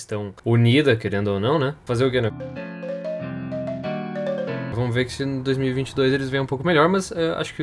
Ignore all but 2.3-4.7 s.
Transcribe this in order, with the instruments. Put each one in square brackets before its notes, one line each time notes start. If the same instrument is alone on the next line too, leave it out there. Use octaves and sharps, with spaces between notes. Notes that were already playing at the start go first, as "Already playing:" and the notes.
Already playing: [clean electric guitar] E2 C3 D4
[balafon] C5
[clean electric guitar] F3 A3 C#4 [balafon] C#5
[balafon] C5
C#5
D#5
[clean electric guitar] F2 C3 E3 G3 C4
[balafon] D#5
E5
[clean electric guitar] D#3 G3 A#3 D4 F#4 [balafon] D#5
[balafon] D5
C#5
C5
[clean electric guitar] C3 F3 A3 C#4 E4 [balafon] A#4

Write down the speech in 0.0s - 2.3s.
tão unida, querendo ou não, né? Fazer o quê, né?